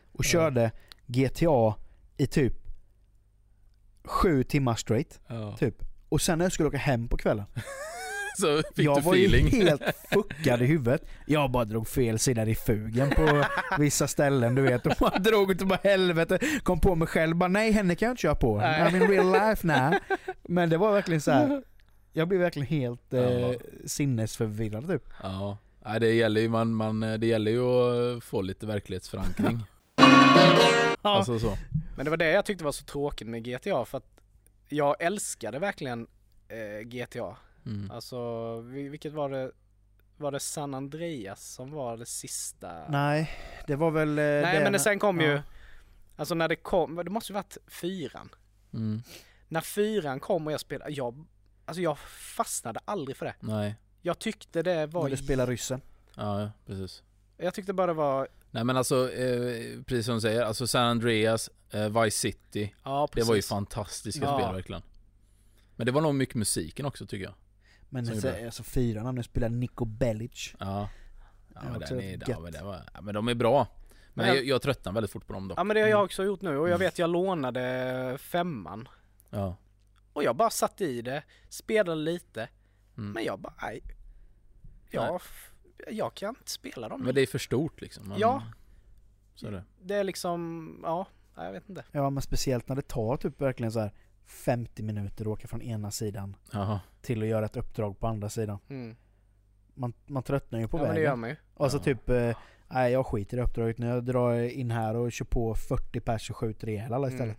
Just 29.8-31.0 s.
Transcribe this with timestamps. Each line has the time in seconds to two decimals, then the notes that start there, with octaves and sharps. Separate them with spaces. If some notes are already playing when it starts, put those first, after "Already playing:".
29.98 G2 C3 C4 F4 C#6
30.34 D#2 G3 D4 F4 C#5
30.56 A#3 G4 A#4 C#5 A#5